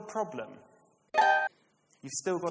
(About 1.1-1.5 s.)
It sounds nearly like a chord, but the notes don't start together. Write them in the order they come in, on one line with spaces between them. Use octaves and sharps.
D#5 A5 G5